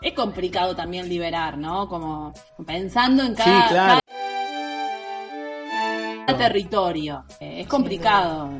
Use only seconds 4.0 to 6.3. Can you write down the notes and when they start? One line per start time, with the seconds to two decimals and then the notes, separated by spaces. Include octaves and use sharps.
4.12 B3 G4 G5
4.51 D4 A4
4.91 A3 G4
5.32 D4 A4
5.71 A3 E4 A4 A5